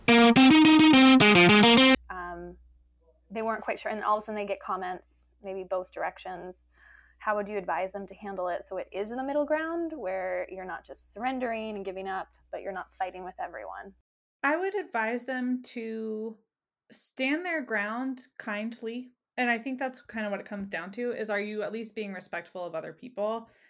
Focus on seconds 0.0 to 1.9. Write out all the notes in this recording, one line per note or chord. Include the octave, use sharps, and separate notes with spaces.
A#3
C4
D#4
D#4
D#4
C4
G#3
F3
G#3
A#3
C4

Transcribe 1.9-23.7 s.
um, they weren't quite sure. And all of a sudden they get comments, maybe both directions. How would you advise them to handle it so it is in the middle ground where you're not just surrendering and giving up, but you're not fighting with everyone? I would advise them to stand their ground kindly. And I think that's kind of what it comes down to is are you at least being respectful of other people